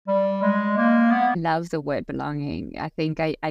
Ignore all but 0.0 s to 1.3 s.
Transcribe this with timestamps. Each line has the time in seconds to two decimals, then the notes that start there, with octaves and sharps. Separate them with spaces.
0.08 G3
0.42 G#3
0.77 A#3
1.11 B3